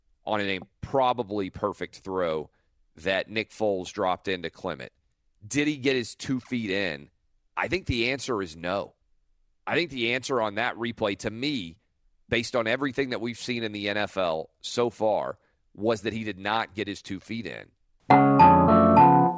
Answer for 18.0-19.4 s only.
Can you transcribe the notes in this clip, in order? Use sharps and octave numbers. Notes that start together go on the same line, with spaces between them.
C#3 G#3 C#4 F#5
F2 D3 G#3 C#4 A5
F#2 F3 A3 D4
C#3 F3 B3 A5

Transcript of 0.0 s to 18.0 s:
on an probably perfect throw that Nick Foles dropped into Clement. Did he get his two feet in? I think the answer is no. I think the answer on that replay to me, based on everything that we've seen in the NFL so far, was that he did not get his two feet in.